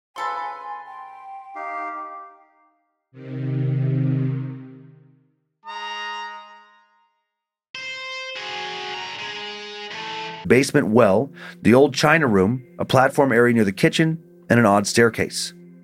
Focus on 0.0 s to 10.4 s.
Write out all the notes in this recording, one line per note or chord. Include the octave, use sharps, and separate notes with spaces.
C#3 A4 B4 G#5 C6
G5
D#4 G4 F5
C3 D#3
G#3 A#5 D#6
C5
F#4 G#4
D3 A#5
G#3
E2 A3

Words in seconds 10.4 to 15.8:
basement well, the old china room, a platform area near the kitchen, and an odd staircase.